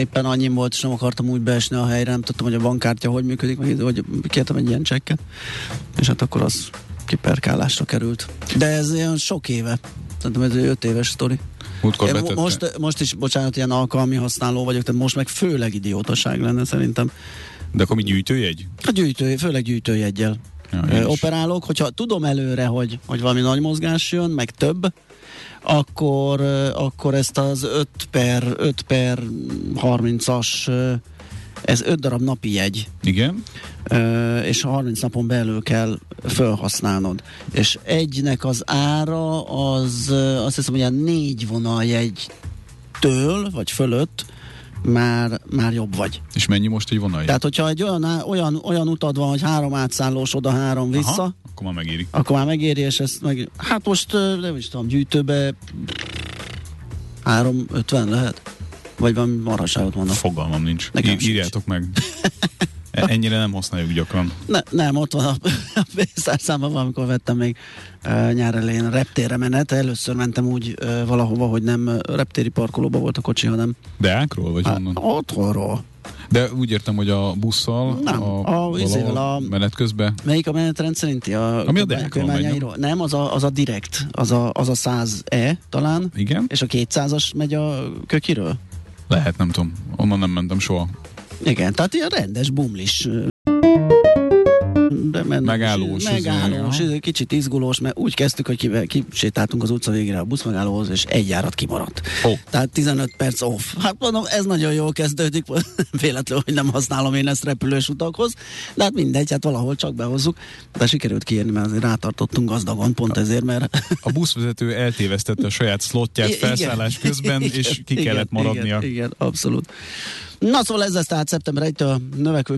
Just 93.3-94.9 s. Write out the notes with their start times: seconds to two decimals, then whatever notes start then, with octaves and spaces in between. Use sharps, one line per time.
93.47 D4
93.63 E4
93.75 D#3
93.90 A#4
94.04 D#5
94.16 C#4
94.31 G4
94.46 C#5
94.61 G2
94.76 D4